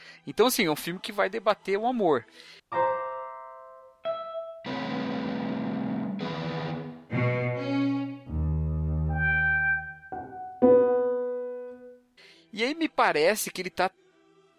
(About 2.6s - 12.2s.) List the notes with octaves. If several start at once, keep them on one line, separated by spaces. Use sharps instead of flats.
C5 E5 A#5 D6
E5
G3 A3 C4 B4 C#5
D#3 B3 G#4 B4
B2
C#4
D#2
G5
F#5
B3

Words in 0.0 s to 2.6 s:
Então, assim, é um filme que vai debater o amor.